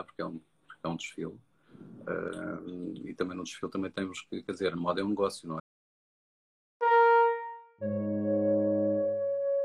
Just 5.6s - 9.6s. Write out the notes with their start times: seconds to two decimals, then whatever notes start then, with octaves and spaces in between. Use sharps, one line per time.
6.82 A#4
7.81 G#2 C#5